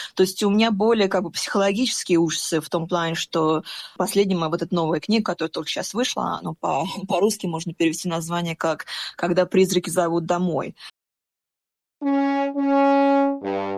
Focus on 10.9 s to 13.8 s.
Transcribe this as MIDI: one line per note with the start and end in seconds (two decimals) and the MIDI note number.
12.02 12.46 61
12.56 13.34 61
13.41 13.74 43